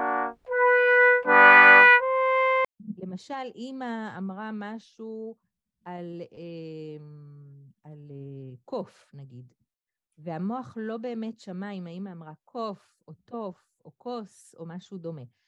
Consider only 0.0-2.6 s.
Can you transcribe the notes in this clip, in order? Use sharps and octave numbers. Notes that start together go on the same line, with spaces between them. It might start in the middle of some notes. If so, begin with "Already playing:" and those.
Already playing: A#3 D4 F#4
B4
G3 B3 D4 B4
C5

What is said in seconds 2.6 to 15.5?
למשל, אימא אמרה משהו על, אמ, על אה, קוף, נגיד, והמוח לא באמת שמע אם האימא אמרה קוף, או תוף, או כוס, או משהו דומה.